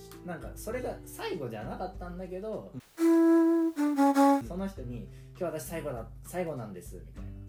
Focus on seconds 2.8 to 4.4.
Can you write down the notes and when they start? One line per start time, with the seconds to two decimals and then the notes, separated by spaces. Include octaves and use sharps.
2.99 E4
3.76 D4
3.96 C#4
4.14 C#4